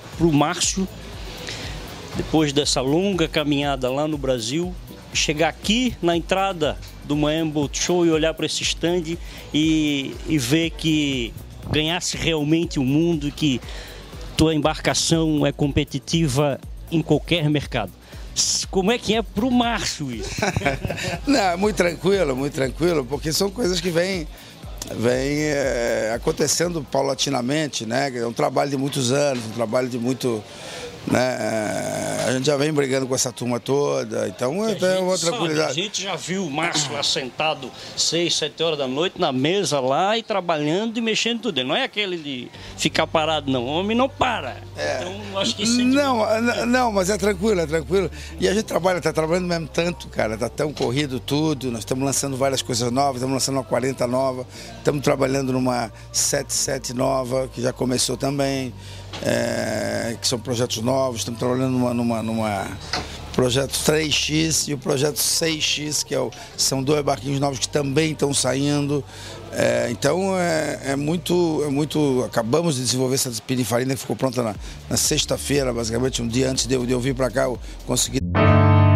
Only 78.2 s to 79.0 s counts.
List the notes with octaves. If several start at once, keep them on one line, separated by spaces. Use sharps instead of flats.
F2
G2 D3 A3 D#4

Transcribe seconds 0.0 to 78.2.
para o Márcio, depois dessa longa caminhada lá no Brasil, chegar aqui na entrada do Miami Boat Show e olhar para esse stand e, e ver que ganhasse realmente o mundo e que tua embarcação é competitiva em qualquer mercado. Como é que é para o Márcio isso? Não, muito tranquilo, muito tranquilo, porque são coisas que vêm vem é, acontecendo paulatinamente, né? É um trabalho de muitos anos, um trabalho de muito Né? A gente já vem brigando com essa turma toda, então é tem uma tranquilidade. a gente já viu o Márcio lá sentado 6, 7 horas da noite na mesa lá e trabalhando e mexendo tudo. Ele não é aquele de ficar parado, não. O homem não para. É. Então, acho que não, não, mas é tranquilo, é tranquilo. E a gente trabalha, tá trabalhando mesmo tanto, cara. Tá tão corrido tudo. Nós estamos lançando várias coisas novas, estamos lançando uma 40 nova, estamos trabalhando numa 77 nova, que já começou também é, que são projetos novos, estamos trabalhando numa, numa, numa projeto 3X e o projeto 6X, que é o, são dois barquinhos novos que também estão saindo. É, então é, é, muito, é muito. Acabamos de desenvolver essa pirifarina que ficou pronta na, na sexta-feira, basicamente, um dia antes de eu, de eu vir para cá, eu consegui